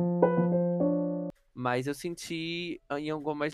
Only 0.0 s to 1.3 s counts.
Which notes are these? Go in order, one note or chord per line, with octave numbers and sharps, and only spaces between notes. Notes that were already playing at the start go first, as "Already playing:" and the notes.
Already playing: F3
B4
F3
C5
D4 C#5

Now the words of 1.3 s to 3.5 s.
mas eu senti em algumas